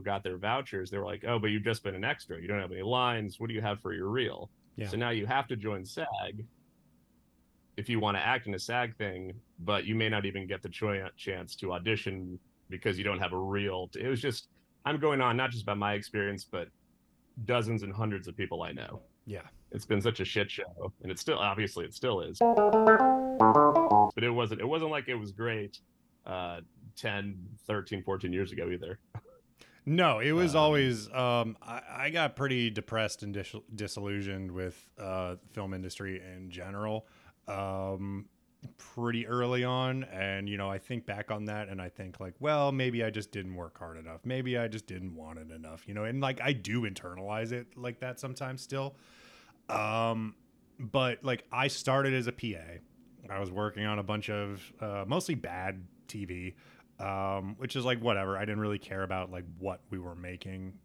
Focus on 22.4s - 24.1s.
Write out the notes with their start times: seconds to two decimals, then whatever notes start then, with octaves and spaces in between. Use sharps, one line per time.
22.41 A#3
22.57 G#3
22.73 A3
22.87 A3
23.00 C4
23.40 A2
23.55 D3
23.75 E4
23.91 G#2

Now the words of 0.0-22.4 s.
got their vouchers they were like oh but you've just been an extra you don't have any lines what do you have for your reel Yeah. So now you have to join SAG if you want to act in a SAG thing, but you may not even get the cho- chance to audition because you don't have a real. T- it was just I'm going on not just about my experience, but dozens and hundreds of people I know. Yeah. It's been such a shit show, and it's still obviously it still is,